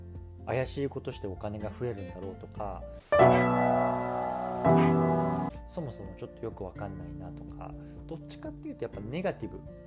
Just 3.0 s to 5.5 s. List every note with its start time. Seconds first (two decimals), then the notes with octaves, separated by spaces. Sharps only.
3.12 D5
3.19 B1 B2 F#3 B3 E5
4.65 F#2 E3 G3 B3 E5